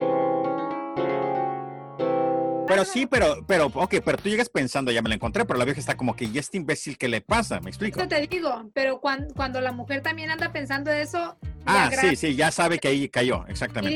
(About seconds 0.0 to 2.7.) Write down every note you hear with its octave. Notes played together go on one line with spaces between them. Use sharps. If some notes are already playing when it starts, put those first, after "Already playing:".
Already playing: C3 E3 G#3 C#4
C#4
D#4
E4
C#3 F3 A3 F#4
G#4
G4
F#4
C3 E3 A3 E4